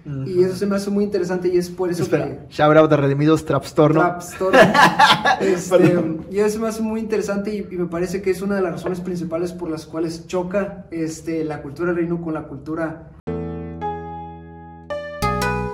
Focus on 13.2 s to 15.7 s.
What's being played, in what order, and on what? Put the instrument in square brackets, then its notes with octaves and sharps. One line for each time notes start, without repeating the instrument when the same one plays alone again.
[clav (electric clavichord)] E2 [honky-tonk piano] A3
[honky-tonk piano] G#4
D5
[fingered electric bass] B1 [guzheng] G#4
[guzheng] B4